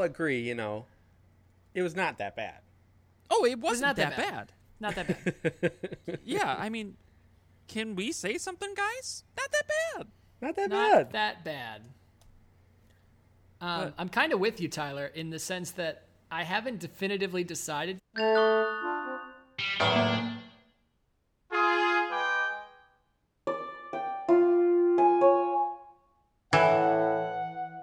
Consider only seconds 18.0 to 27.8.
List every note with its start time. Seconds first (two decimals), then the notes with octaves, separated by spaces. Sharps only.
18.16 A3 G6 A6 F7
18.35 C#6 D#6 F#6
18.83 D4 F4
19.05 C4
19.59 G3
19.80 E2 A2 D#3 F#3 D4 E5 B5 C#6
19.96 A#3
21.52 F4 G#4
22.10 G#3 B4 D#5 G5 G#5 D6
23.47 D5
23.93 G5
24.29 F4
24.98 G#5
25.21 C#5
26.53 A2 E3 F#5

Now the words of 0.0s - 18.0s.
agree, you know, it was not that bad. Oh, it wasn't not that, that bad. bad. not that bad. Yeah, I mean, can we say something, guys? Not that bad. Not that bad. not bad. that bad. Um, I'm kind of with you, Tyler, in the sense that I haven't definitively decided